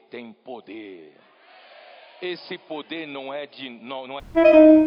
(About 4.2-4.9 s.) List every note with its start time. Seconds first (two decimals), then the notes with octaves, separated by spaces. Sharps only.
4.36 E4
4.44 D#5
4.53 D#4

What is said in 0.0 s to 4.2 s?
tem poder. Esse poder não é, de, não, não